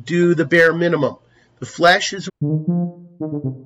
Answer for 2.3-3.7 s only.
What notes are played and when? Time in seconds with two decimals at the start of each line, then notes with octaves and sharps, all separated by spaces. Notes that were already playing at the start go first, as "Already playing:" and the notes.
2.41 D3
2.50 D#3
2.67 F3
3.20 D#3
3.32 D3
3.44 C3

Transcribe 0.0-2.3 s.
do the bare minimum. The flesh is